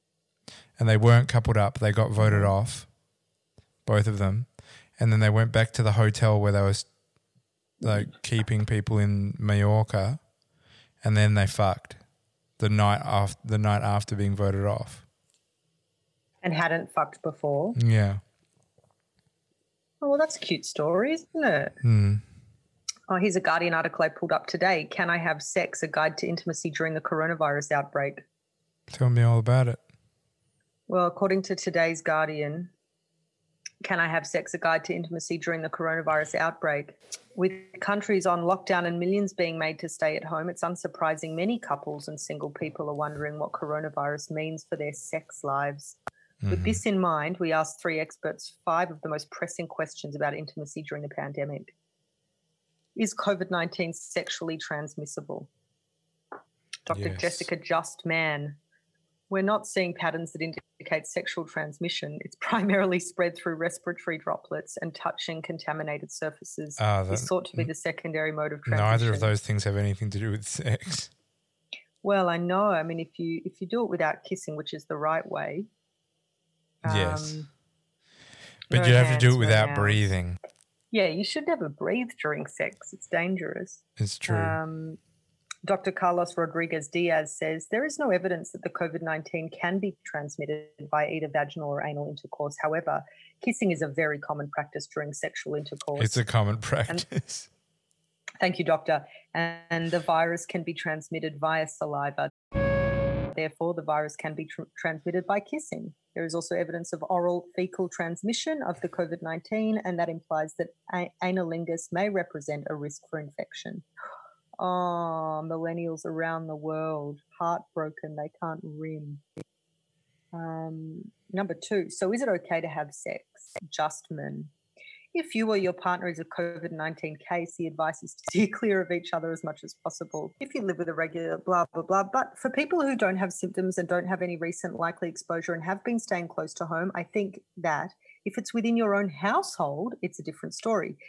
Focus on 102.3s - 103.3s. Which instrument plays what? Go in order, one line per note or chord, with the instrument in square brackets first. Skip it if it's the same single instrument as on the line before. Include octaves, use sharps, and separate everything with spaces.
[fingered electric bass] B1 G#2 D#3 [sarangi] C#5